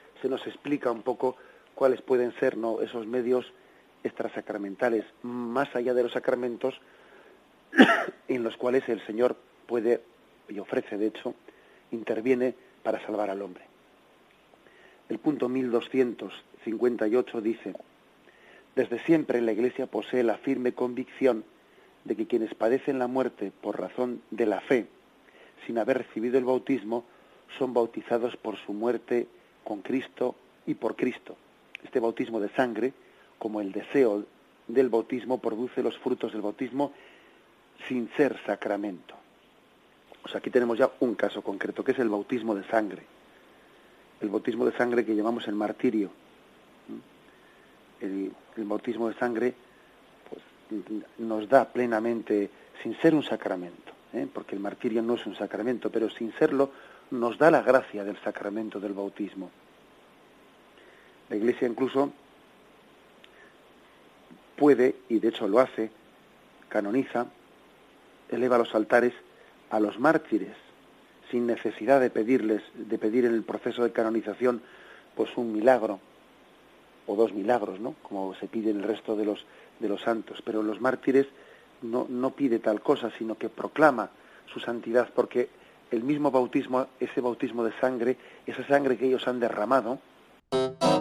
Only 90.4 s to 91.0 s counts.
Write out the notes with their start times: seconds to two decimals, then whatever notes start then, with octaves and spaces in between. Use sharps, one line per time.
90.53 C3
90.81 D#3 F#3 C4 E4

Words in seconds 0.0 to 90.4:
se nos explica un poco cuáles pueden ser esos medios extrasacramentales, más allá de los sacramentos, en los cuales el Señor puede y ofrece, de hecho, interviene para salvar al hombre. El punto 1258 dice, desde siempre la Iglesia posee la firme convicción de que quienes padecen la muerte por razón de la fe, sin haber recibido el bautismo, son bautizados por su muerte con Cristo y por Cristo. Este bautismo de sangre, como el deseo del bautismo, produce los frutos del bautismo sin ser sacramento. O sea, aquí tenemos ya un caso concreto, que es el bautismo de sangre. El bautismo de sangre que llamamos el martirio. El, bautismo de sangre pues, nos da plenamente, sin ser un sacramento, ¿eh? porque el martirio no es un sacramento, pero sin serlo nos da la gracia del sacramento del bautismo. La Iglesia incluso puede, y de hecho lo hace, canoniza, eleva los altares a los mártires, sin necesidad de pedirles, de pedir en el proceso de canonización, pues un milagro, o dos milagros, ¿no? Como se pide en el resto de los, de los santos. Pero los mártires no, no pide tal cosa, sino que proclama su santidad, porque el mismo bautismo, ese bautismo de sangre, esa sangre que ellos han derramado,